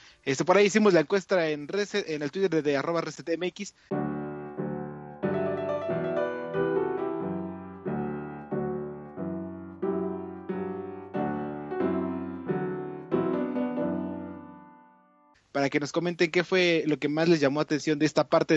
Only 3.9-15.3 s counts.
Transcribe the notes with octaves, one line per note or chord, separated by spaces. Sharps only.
D2 D3 F#3 D4 F#4
D2 D3 F#3
G2 D3 F#3 D5
E5
D5
E5
D5
E5
E2 B2 F#3 D5
E5
B4 D5
E2 C3 E3 G4 B4
F#4 A4
E4 G4
F#2 E3
D2 D3 F#3
D2 D3 F#3 D4 F#4
F#2 E3
F#2 F#3 E4 G4
G2 F#3
D2 D3 F#3 D4 F#4
F#4
F#2 F#3 C4 E4
E2 D3 F#3
E2 B2 F#3 C4 E4
B3 D4
B3 D4
F#2 E3 B3 D4